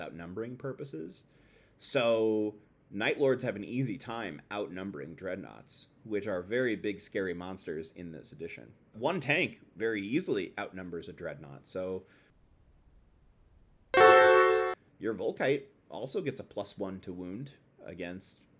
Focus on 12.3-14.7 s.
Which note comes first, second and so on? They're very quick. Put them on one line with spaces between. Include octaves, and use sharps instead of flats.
C5 F#4 A4